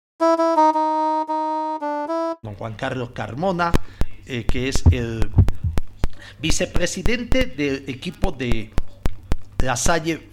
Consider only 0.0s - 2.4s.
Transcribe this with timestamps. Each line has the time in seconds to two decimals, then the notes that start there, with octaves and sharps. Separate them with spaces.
0.21 E4
0.38 E4
0.56 D#4
0.74 D#4
1.28 D#4
1.81 D4
2.08 E4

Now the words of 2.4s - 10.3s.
don Juan Carlos Carmona, eh, que es el vicepresidente del equipo de La Salle